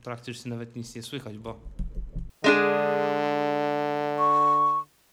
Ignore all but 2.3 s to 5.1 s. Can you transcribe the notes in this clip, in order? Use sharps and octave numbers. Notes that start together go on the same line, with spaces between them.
D3 G#3 D4 G#4
C#6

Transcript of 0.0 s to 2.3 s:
praktycznie nawet nic nie słychać, bo